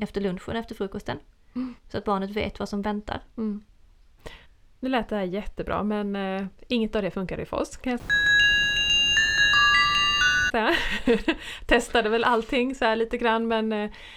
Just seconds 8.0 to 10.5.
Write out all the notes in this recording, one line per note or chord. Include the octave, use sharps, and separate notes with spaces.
G#6
G#6
F7
F7
F7
A6
G#6
D6
B6
F7
F#6